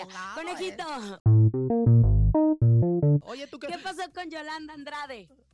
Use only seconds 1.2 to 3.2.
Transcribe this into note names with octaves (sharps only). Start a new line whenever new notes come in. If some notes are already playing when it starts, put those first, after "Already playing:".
A2
C3
A#3
A#2
G#1
D#4
A#2
F3
D3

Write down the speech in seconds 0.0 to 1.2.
abogado, Conejito, ¿eh?